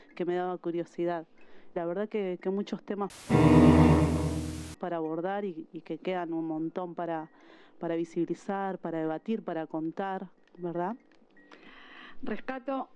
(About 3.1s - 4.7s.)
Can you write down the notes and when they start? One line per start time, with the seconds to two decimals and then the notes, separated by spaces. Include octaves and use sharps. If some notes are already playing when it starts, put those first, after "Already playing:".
3.30 E2 B2 D3 D#3